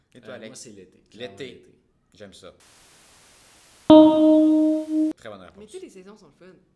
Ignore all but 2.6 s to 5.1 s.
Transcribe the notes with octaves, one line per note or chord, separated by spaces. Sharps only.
D#4